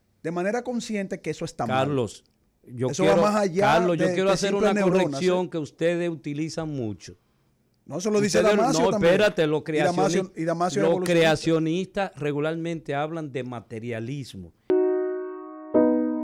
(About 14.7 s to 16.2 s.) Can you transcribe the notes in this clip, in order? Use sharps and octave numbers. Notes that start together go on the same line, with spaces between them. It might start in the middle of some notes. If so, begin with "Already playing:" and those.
Already playing: D#4 F#4
B3 D#4